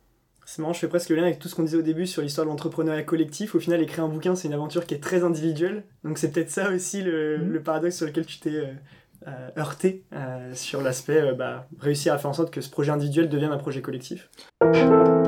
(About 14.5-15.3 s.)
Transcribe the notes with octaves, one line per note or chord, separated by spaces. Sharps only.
E3 A#4
C4
A4
E3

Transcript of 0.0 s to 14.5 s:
C'est marrant, je fais presque le lien avec tout ce qu'on disait au début sur l'histoire de l'entrepreneuriat collectif. Au final, écrire un bouquin, c'est une aventure qui est très individuelle. Donc c'est peut-être ça aussi le, mmh. le, paradoxe sur lequel tu t'es heurté sur l'aspect bah, réussir à faire en sorte que ce projet individuel devienne un projet collectif.